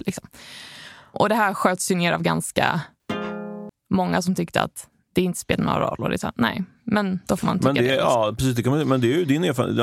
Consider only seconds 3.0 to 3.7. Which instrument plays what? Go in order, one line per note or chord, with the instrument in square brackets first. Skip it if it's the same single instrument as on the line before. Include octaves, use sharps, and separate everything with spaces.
[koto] F3 F4 [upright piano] G#3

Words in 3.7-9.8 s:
många som tyckte att det inte spelar någon roll. Och det sa, nej, men då får man tycka Men det, det. liksom. ja, precis, det kan men det är ju din erfarenhet.